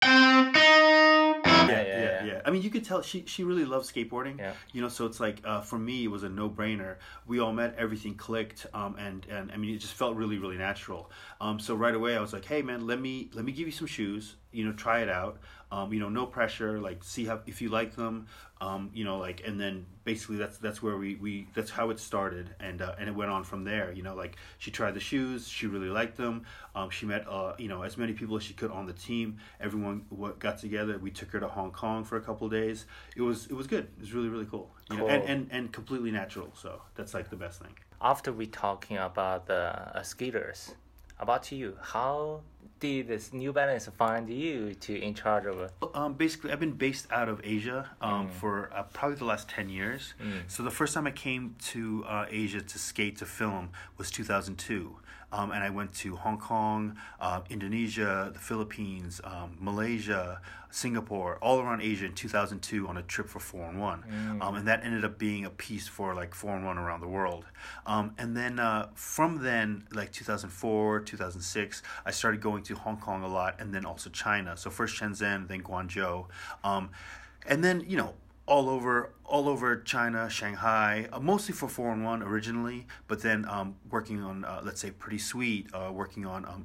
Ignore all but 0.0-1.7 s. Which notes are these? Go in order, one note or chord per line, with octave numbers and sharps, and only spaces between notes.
C4 G5
D#4
F2 E4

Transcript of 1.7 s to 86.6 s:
Yeah, yeah, yeah, I mean, you could tell she she really loves skateboarding. Yeah. You know, so it's like uh, for me, it was a no brainer. We all met, everything clicked, um, and and I mean, it just felt really, really natural. Um, so right away, I was like, hey, man, let me let me give you some shoes. You know, try it out. Um, you know, no pressure. Like, see how if you like them. Um, you know, like, and then basically that's that's where we we that's how it started, and uh, and it went on from there. You know, like she tried the shoes, she really liked them. Um, she met uh, you know as many people as she could on the team. Everyone what got together. We took her to Hong Kong for a couple of days. It was it was good. It was really really cool. You know, Cool. and, and and completely natural. So that's like the best thing. After we talking about the uh, skaters, about you, how did this New Balance find you to in charge of? Um, basically, I've been based out of Asia um, for uh, probably the last 10 years. So the first time I came to uh, Asia to skate, to film, was 2002. Um, and I went to Hong Kong, uh, Indonesia, the Philippines, um, Malaysia, Singapore, all around Asia in 2002 on a trip for 4 and 1. Um, and that ended up being a piece for like 4 and 1 around the world. Um, and then uh, from then, like 2004, 2006, I started going to Hong Kong a lot and then also China. So first Shenzhen, then Guangzhou. Um, and then, you know, all over all over China, Shanghai, uh, mostly for and one originally, but then um, working on uh, let's say Pretty Sweet, uh, working on um,